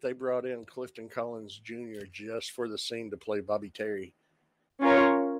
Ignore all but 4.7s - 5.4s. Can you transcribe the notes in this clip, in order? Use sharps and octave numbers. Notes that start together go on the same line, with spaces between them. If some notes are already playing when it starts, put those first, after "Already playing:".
C#4 F4 A#4 C#5